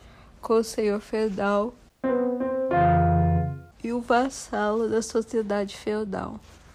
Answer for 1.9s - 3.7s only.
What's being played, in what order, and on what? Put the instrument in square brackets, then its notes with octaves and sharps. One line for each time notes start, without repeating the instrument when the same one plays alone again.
[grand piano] C4
B3
C4
[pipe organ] F2 C#3 E3 [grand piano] F4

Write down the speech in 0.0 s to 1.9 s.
com o senhor feudal